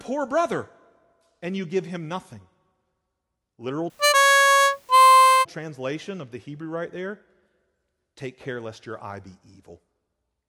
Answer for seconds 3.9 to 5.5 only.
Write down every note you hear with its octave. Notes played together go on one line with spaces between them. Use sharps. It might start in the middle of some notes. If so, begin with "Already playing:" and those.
D5
C#5
C5